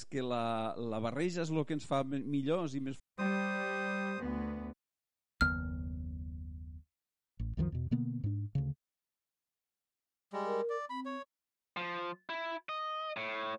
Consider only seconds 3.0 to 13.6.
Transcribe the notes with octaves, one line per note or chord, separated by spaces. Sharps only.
G3 C5 D#6
D2 B3
F#1 D#2 B3 F6
A1
C2 F#2 D#3 F3
E2 B2
B2 D3 A#3 B3
G#2 D4
D2 C#3
G3 G#3
A#4
D5
C4 B5
C#5
F3
E4
D#5
A2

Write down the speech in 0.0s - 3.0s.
que la, la barreja és el que ens fa millors i més